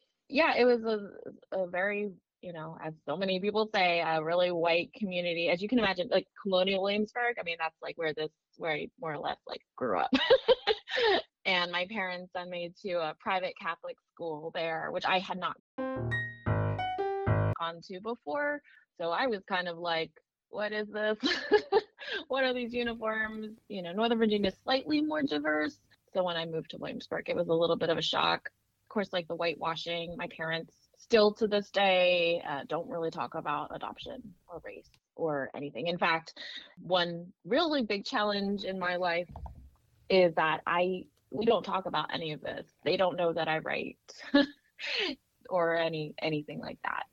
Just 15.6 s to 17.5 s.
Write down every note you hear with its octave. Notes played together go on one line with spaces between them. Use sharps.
C4
D#1
A#6
G#1
F#5
G4
G#1